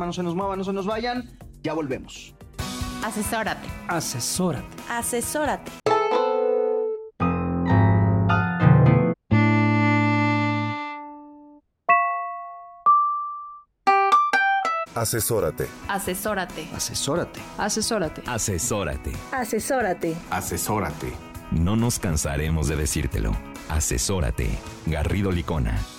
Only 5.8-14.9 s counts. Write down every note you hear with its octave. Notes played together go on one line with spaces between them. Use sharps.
E3 G#4 A4 A5
B3 C4 B4 C5
F1 C4 D#6
G#1 A#5 B5
F5 F#5 A5 D#6 F6
F1 B2 D3 D#4 C5
A3 B3 E4 C7
A2 D4
F5 C#6 B6 E7
D6
G4
D6
G5
E5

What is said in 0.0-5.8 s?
No se nos muevan, no se nos vayan. Ya volvemos. Asesórate. Asesórate. Asesórate.